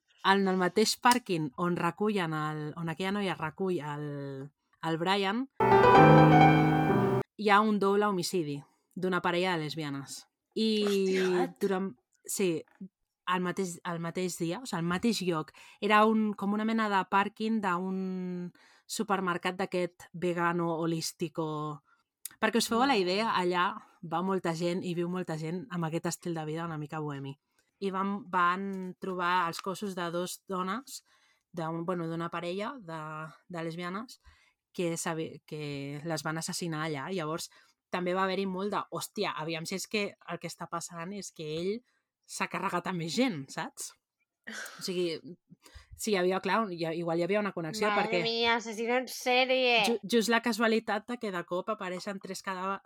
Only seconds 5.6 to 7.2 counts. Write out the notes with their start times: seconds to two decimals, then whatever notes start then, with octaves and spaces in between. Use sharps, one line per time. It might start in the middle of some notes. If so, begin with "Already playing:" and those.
Already playing: B1 B2 G3 C4 A4
5.71 G4
5.83 B4
5.95 D#2 D#3 A3 C4 G5
6.18 G5
6.32 F#5
6.41 G5
6.87 C2 B2 G3